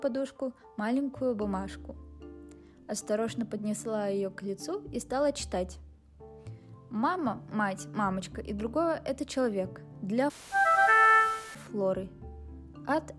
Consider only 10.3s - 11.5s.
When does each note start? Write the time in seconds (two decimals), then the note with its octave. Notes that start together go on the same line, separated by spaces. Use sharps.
10.54 G5
10.65 E5
10.76 G5
10.88 A4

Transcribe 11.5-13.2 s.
Флоры. От